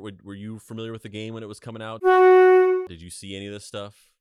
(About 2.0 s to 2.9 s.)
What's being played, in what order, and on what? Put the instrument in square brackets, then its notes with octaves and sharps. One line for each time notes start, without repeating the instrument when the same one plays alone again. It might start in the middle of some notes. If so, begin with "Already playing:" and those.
[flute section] F#4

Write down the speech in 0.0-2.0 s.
Were, were you familiar with the game when it was coming out?